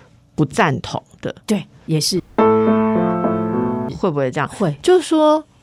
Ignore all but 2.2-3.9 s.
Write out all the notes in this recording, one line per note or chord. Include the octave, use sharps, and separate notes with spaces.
A2 A4
A3
F3
A2
B2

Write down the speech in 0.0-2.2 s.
不赞同的，对，也是。